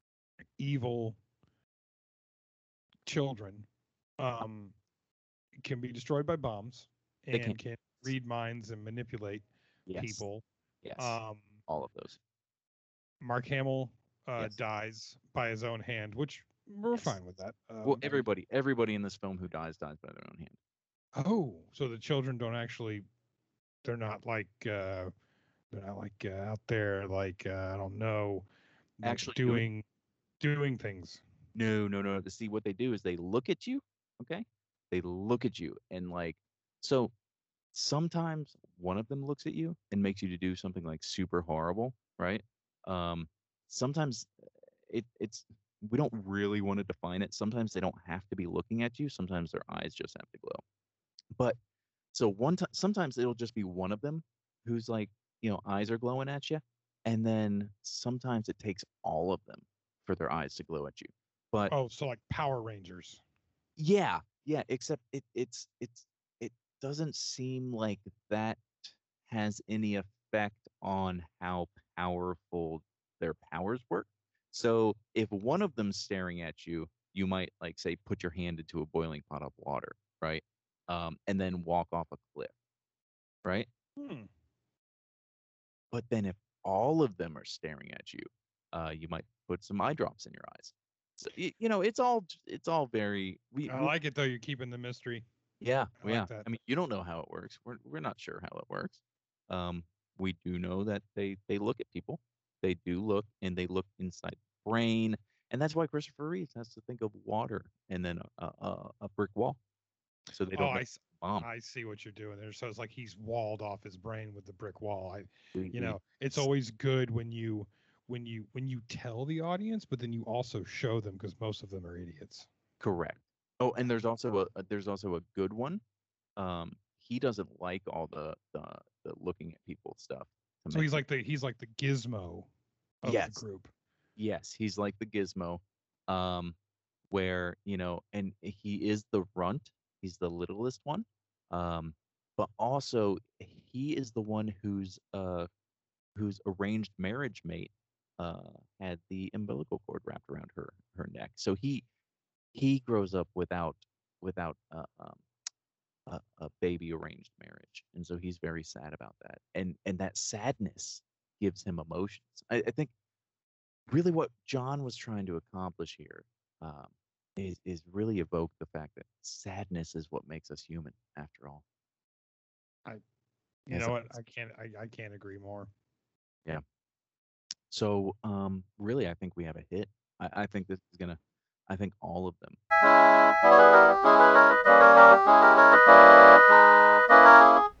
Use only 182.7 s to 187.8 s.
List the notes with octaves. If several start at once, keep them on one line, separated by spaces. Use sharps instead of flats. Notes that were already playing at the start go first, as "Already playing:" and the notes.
Already playing: E5 G#5
G#3 C#4 E4
G3 B3 E4
C#5
G#4 B4
G4 A#4
G4
G#3 C#4 E4 G#4
G#4 B4
A#4 C#5
B4 D#5
G3 A#3 C#4 B4 D#5
A#4 C#5
G4 A#4
G4
G#3 C#4 E4 G#4
G4 A#4
A#4 C#5
B4 D#5
G3 A#3 C#4 E4
G#3 D#4
A#3 C#4 E4 B4 D#5
A#4 C#5
G#4
G#4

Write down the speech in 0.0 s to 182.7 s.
evil children um, can be destroyed by bombs They and can. can. read minds and manipulate Yes, people. Yes, Um, all of those. Mark Hamill uh, Yes. dies by his own hand, which we're fine with that. well, Um, everybody everybody in this film who dies dies by their own hand. Oh, so the children don't actually they're not like uh they're not like uh, out there like uh, I don't know Actually doing- doing doing things. No, no, no. To see what they do is they look at you, okay? They look at you and like so sometimes one of them looks at you and makes you to do something like super horrible, right? Um sometimes it it's we don't really want to define it. Sometimes they don't have to be looking at you. Sometimes their eyes just have to glow. But so one time sometimes it'll just be one of them who's like, you know, eyes are glowing at you. And then sometimes it takes all of them for their eyes to glow at you. But Oh, so like Power Rangers. yeah, yeah, except it it's it's it doesn't seem like that has any effect on how powerful their powers work. So if one of them's staring at you, you might like say put your hand into a boiling pot of water, right? Um, and then walk off a cliff, right? Hmm. But then if all of them are staring at you, uh, you might put some eye drops in your eyes. So you, you know, it's all it's all very we, I we- like it though. You're keeping the mystery. yeah, I yeah. that. I mean, you don't know how it works. We're we're not sure how it works. Um, we do know that they they look at people. They do look, and they look inside the brain, and that's why Christopher Reeves has to think of water and then a a, a brick wall, so they Oh, don't I, bomb. I see what you're doing there. So it's like he's walled off his brain with the brick wall. I you know it's always good when you when you when you tell the audience but then you also show them because most of them are idiots correct. Oh, and there's also a, there's also a good one. Um, he doesn't like all the the, the looking at people stuff. so he's like the he's like the gizmo of Yes. the group Yes, he's like the gizmo, um, where you know, and he is the runt. He's the littlest one, um, but also he is the one whose uh, whose arranged marriage mate uh, had the umbilical cord wrapped around her her neck. So he he grows up without without uh, um, a, a baby arranged marriage, and so he's very sad about that. And and that sadness gives him emotions. I, I think really what John was trying to accomplish here um, is is really evoke the fact that sadness is what makes us human, after all. I, you Yes, know what i can't I, I can't agree more Yeah. So um, really, I think we have a hit. I, I think this is gonna. I think all of them,